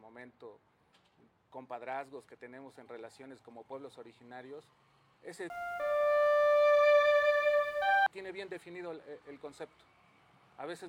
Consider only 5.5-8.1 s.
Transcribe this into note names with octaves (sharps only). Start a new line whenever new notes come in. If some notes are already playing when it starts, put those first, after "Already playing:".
Already playing: F5
D5
G5